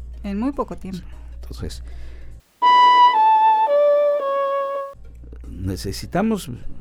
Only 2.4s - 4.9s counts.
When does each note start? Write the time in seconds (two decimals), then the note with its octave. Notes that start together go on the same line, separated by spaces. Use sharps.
2.63 B5
3.16 A5
3.69 D5
4.22 C#5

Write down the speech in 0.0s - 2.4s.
En muy poco tiempo. Entonces,